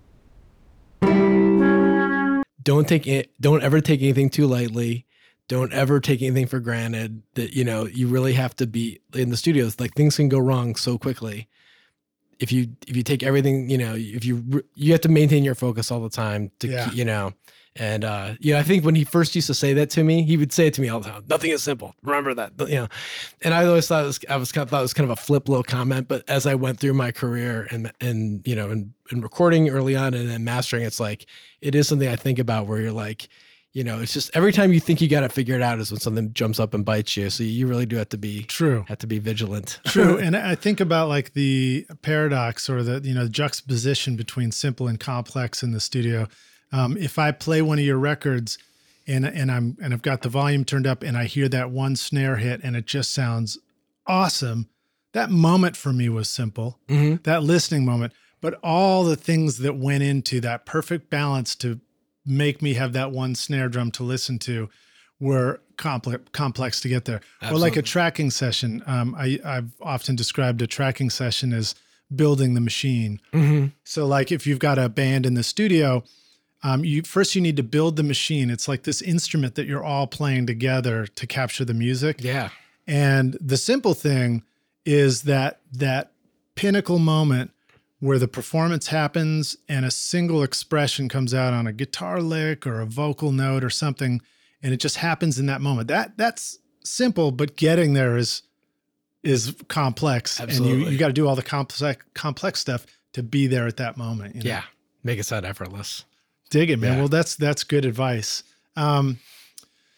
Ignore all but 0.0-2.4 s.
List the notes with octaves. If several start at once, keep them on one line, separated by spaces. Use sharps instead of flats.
G3 E4
C#4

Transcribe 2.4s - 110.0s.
don't take it, don't ever take anything too lightly. Don't ever take anything for granted. That you know you really have to be in the studios. Like things can go wrong so quickly if you if you take everything you know if you you have to maintain your focus all the time to Yeah. keep, you know and uh you know i think when he first used to say that to me he would say it to me all the time nothing is simple remember that you know and i always thought it was i was kind of thought it was kind of a flip little comment but as i went through my career and and you know in, in recording early on and then mastering it's like it is something i think about where you're like you know it's just every time you think you got it figured out is when something jumps up and bites you so you really do have to be True. have to be vigilant True, and I think about like the paradox or the you know juxtaposition between simple and complex in the studio. Um, if I play one of your records and and I'm and I've got the volume turned up and I hear that one snare hit and it just sounds awesome, that moment for me was simple. Mhm. That listening moment, but all the things that went into that perfect balance to make me have that one snare drum to listen to were complex complex to get there. Or like a tracking session. Um, I, I've often described a tracking session as building the machine. Mhm. So, like if you've got a band in the studio, um, you first you need to build the machine. It's like this instrument that you're all playing together to capture the music. yeah And the simple thing is that that pinnacle moment where the performance happens and a single expression comes out on a guitar lick or a vocal note or something and it just happens in that moment. That that's simple, but getting there is is complex Absolutely. and you you got to do all the complex complex stuff to be there at that moment. you know? Yeah. Make it sound effortless. Dig it, man. Yeah. Well, that's that's good advice. Um,